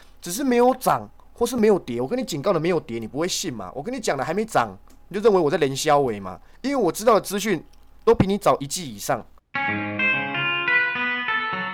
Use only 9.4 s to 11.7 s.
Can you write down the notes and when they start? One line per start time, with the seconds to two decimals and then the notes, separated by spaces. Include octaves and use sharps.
9.55 C#4
9.68 G#2
9.99 C5
10.13 C#3
10.34 F4
10.68 B4
10.95 B3
11.28 A4
11.53 F#3